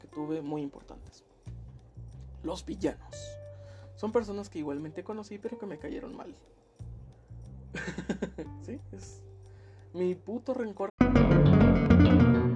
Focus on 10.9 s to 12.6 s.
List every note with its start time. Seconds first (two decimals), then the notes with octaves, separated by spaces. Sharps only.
11.01 F#1 B3
11.15 F#1 A#3
11.30 D3 F3
11.45 F#2
11.53 G#3
11.60 F1 A#3
11.75 D3
11.90 F2 A#3
12.00 D4
12.04 F2
12.10 B3
12.19 B2 A#3
12.34 B2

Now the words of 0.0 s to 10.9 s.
que tuve muy importantes. Los villanos. Son personas que igualmente conocí, pero que me cayeron mal. sí, es mi puto rencor